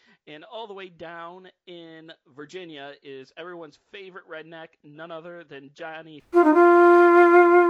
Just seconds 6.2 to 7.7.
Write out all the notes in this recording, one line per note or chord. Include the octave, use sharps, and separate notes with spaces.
F4
D#4
F4